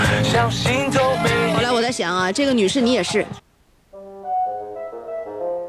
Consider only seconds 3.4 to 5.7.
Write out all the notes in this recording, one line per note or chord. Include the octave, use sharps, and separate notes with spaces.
G3
F#5
G#2
G#2
E5
A#2
E5
G#2
F3